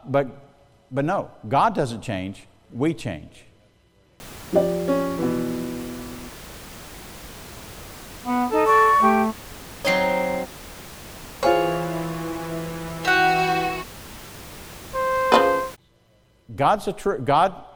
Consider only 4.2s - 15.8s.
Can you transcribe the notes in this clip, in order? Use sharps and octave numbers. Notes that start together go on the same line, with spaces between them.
F3 G4 D5
C#4
B2 E3
B3 F#5
D#4 A4
D5 C#6
A3 G4
F#3 C4 D#4 C#5 C7
E3 F4 G#4 C5 C#5
F#4 G4 F#5
C5
C#3 F3 B4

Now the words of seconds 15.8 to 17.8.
God's a tr- God